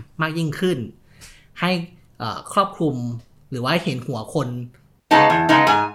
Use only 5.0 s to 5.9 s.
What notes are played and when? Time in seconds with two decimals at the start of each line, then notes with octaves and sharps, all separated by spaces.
5.11 C#3 G#3 B3 D#4 A5
5.30 E2
5.49 C#3 G#3 B3 D#4
5.67 G#2 G#5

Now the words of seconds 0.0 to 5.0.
มากยิ่งขึ้นให้ครอบคลุมหรือว่าเห็นหัวคน